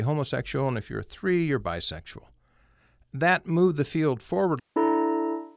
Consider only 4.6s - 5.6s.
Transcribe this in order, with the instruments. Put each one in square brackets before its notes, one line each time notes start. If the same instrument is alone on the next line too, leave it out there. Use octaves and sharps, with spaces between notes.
[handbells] D4 E4 A4 A#5